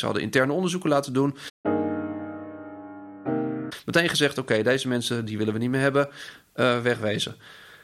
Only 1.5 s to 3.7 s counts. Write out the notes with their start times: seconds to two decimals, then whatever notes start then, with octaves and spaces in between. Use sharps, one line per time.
1.65 G2 D#3 A#3 D#4 G#4
3.25 C3 D#3 A#3